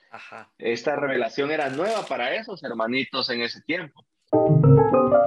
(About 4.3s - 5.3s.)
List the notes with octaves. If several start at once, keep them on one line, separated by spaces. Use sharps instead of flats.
A#2 D#4 G4 A4 D#5
C3 D#3
C#2 A2 C#3 C4 A#4 E6
A4 G#5
B3 C#4 G4 C5 D#6
D5 F5